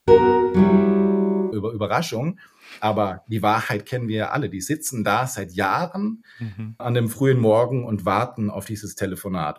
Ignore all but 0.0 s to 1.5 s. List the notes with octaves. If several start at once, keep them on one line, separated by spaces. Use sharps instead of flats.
B3 F#4 A#4
F#3 G3 E4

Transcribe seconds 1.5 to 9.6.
Über Überraschung. Aber die Wahrheit kennen wir ja alle. Die sitzen da seit Jahren mhm. an dem frühen Morgen und warten auf dieses Telefonat.